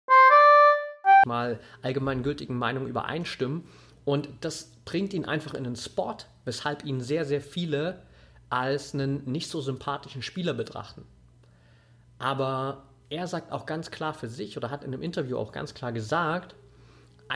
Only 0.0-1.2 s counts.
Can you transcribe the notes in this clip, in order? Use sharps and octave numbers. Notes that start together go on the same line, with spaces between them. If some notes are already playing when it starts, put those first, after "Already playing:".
C5
D5
G5